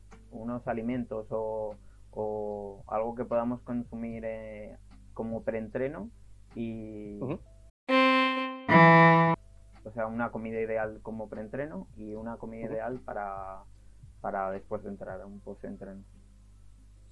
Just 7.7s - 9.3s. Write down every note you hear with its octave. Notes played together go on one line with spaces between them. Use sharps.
C4
E3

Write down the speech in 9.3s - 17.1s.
o sea una comida ideal como preentreno y una comida ideal para, para después de entrar a un post-entreno.